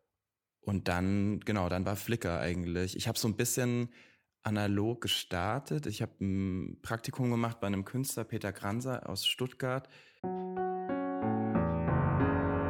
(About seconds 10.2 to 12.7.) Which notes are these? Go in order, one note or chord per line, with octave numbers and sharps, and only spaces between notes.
F#3
F#4
C#4
A2
E2
F#1
C#3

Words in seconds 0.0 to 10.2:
Und dann, genau, dann war Flickr eigentlich. Ich habe so ein bisschen analog gestartet. Ich habe ein Praktikum gemacht bei einem Künstler, Peter Kranzer aus Stuttgart.